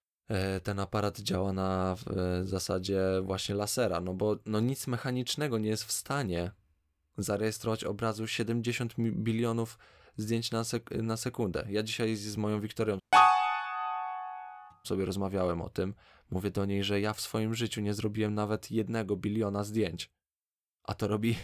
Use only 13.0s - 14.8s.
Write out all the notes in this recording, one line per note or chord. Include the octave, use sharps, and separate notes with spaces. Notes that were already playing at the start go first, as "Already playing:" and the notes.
F#5 G#5 A5 C#6 D#6